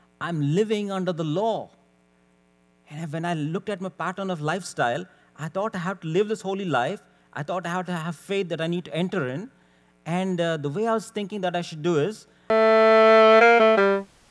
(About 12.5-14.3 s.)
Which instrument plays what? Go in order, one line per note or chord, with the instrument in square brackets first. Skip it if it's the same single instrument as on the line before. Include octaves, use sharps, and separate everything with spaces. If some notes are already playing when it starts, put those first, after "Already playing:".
Already playing: [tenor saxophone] A3
A#3
A3
G3